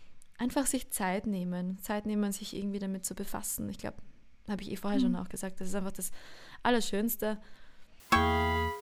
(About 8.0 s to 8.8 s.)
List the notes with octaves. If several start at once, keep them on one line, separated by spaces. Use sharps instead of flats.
E2 A#3 E4 G#4 F5 G5 B5 C#6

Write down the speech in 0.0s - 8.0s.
einfach sich Zeit nehmen, Zeit nehmen, sich irgendwie damit zu befassen. Ich glaube, habe ich eh vorher mhm. schon auch gesagt, das ist einfach das Allerschönste